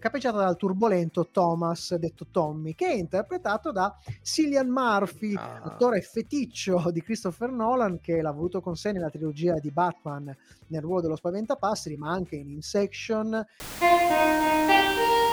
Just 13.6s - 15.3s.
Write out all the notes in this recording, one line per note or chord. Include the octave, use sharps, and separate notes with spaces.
F4
D#4
D#4
G4
A#4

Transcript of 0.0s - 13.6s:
capeggiata dal turbolento Thomas, detto Tommy, che è interpretato da Cillian Murphy, Ah. attore feticcio di Christopher Nolan, che l'ha avuto con sé nella trilogia di Batman nel ruolo dello Spaventapasseri, ma anche in Insection